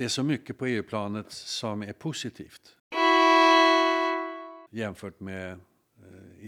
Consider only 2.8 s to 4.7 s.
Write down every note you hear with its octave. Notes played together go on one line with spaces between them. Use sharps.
E4 F#4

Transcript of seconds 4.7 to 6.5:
jämfört med eh,